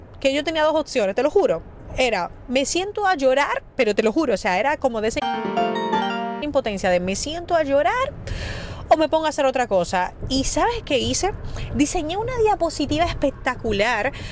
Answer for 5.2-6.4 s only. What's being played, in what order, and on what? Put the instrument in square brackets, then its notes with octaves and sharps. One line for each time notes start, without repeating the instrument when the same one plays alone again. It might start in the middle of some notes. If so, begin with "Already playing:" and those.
[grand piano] A#3 [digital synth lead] G5
[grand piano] A3
G3
[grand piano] F3 A3 [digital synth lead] F5
[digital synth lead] A#5
[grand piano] G3 A#3 [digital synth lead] A5
[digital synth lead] G5
F5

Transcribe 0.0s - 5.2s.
que yo tenía dos opciones, te lo juro. Era, me siento a llorar, pero te lo juro, o sea, era como de esa